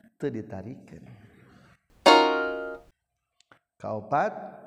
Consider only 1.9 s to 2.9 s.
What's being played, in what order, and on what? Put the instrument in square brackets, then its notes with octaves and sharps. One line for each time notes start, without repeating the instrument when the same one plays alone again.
[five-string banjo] C#4 D#4 F4 F#4 A#4